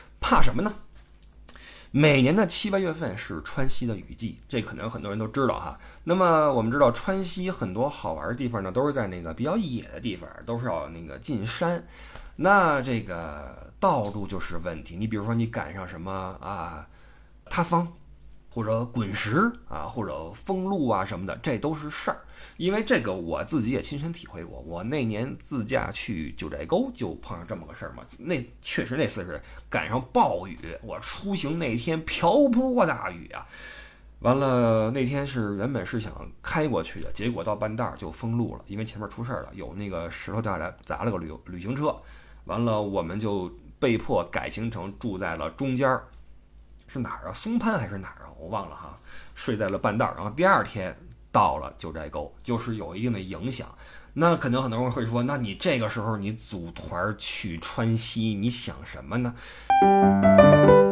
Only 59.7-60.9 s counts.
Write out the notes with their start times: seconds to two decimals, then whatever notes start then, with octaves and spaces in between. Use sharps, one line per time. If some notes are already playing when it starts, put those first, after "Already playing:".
Already playing: G5
59.82 G3
60.02 G2
60.23 G2 E5
60.38 D3 D5
60.52 D5
60.63 G3 B4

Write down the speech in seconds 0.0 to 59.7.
怕什么呢？每年的七八月份是川西的雨季，这可能很多人都知道哈。那么我们知道川西很多好玩的地方呢，都是在那个比较野的地方，都是要那个进山。那这个道路就是问题。你比如说你赶上什么啊，塌方。或者滚石啊，或者封路啊什么的，这都是事儿。因为这个我自己也亲身体会过。我那年自驾去九寨沟就碰上这么个事儿嘛。那确实那次是赶上暴雨，我出行那天瓢泼大雨啊。完了那天是原本是想开过去的，结果到半道儿就封路了，因为前面出事儿了，有那个石头掉下来砸了个旅游旅行车。完了我们就被迫改行程，住在了中间儿。是哪儿啊？松潘还是哪儿啊？我忘了哈。睡在了半道儿，然后第二天到了九寨沟，就是有一定的影响。那可能很多人会说，那你这个时候你组团去川西，你想什么呢？